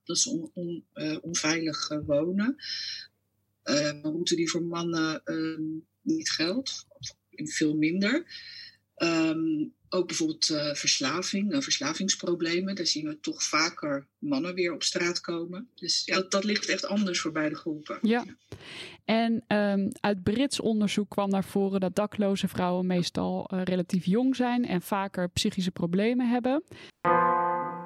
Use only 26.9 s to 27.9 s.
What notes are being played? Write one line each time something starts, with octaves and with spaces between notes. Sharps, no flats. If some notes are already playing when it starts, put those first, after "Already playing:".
F3 B3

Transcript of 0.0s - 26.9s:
Dat ze on, on, onveilig wonen. een route die voor mannen ehm, niet geldt, of veel minder. Um, ook bijvoorbeeld uh, verslaving, uh, verslavingsproblemen. Daar zien we toch vaker mannen weer op straat komen. Dus ja, dat, dat ligt echt anders voor beide groepen. Ja, en um, uit Brits onderzoek kwam naar voren dat dakloze vrouwen meestal uh, relatief jong zijn en vaker psychische problemen hebben.